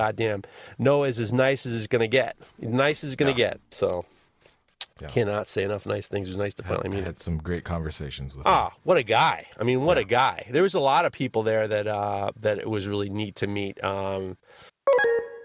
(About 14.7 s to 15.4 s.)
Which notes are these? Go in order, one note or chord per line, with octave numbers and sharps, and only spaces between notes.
C#5
B4
G#5
A#4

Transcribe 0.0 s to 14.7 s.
Goddamn, Noah is as nice as it's going to get. Nice as it's going to yeah. get. So yeah. Cannot say enough nice things. It was nice to finally meet him. Had some great conversations with ah, him. what a guy! I mean, what yeah. a guy. There was a lot of people there that uh, that it was really neat to meet, um,